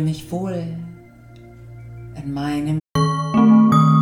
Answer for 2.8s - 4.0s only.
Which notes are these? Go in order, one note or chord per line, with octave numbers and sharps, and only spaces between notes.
D#3 C#6
A3 C4
D#3 D#6